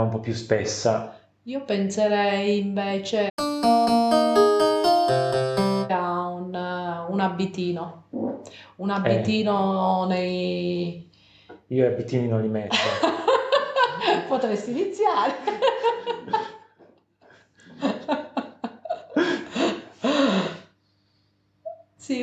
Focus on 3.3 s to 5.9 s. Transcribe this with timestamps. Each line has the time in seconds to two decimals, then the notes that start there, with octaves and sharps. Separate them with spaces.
3.39 D4
3.63 A#3
3.87 A#3
4.11 D#4
4.36 G#4
4.60 D#4
4.84 F4
5.08 C3
5.33 C3
5.57 G3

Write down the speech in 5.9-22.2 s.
a un, eh, un abitino, un abitino nei... Io i abitini non li metto. Potresti iniziare. Sì,